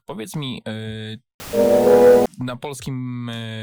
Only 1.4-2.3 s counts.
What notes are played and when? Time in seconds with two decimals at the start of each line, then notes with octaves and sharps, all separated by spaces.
1.53 A#2 G#3 B3 A#4 D5
1.85 G#4 B4